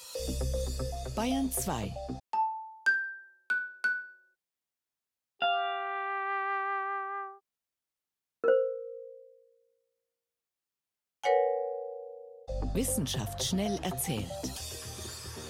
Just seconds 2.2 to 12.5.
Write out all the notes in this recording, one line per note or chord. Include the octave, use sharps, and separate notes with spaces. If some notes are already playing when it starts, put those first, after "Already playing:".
A5
G6
F#6
F#6
G4 F5
A#4 C5
A#4 B4 C#5 F#5 G#5